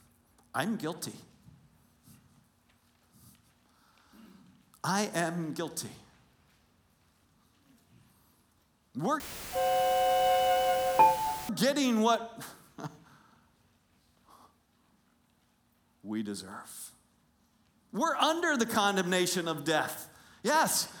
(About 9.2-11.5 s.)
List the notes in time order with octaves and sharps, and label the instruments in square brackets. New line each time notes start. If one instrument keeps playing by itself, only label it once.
[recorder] C5 [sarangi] F#5
[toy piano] A5